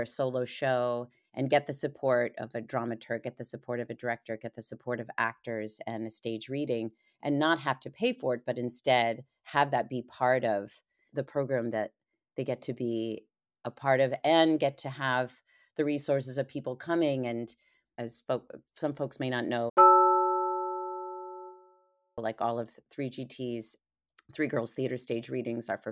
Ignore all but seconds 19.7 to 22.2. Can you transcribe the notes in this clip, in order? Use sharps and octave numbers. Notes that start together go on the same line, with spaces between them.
F#4 C#5 A5 E6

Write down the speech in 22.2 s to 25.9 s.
like all of 3GT's Three Girls Theater stage readings are for